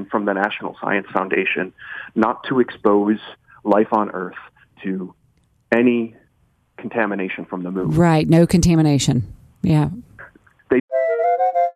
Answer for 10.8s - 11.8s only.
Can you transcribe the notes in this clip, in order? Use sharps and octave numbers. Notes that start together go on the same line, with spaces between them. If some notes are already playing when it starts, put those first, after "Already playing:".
C5 E5
A#4
E5
B4 F5
C5 F#5
C5 F5